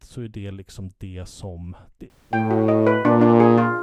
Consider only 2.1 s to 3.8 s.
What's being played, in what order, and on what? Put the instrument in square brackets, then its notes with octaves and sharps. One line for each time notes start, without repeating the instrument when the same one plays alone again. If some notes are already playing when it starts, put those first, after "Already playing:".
[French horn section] A2 [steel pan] G5
[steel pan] F#4
D#5
B4
[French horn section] A#2 [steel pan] D4
[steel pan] D4
G#4
F4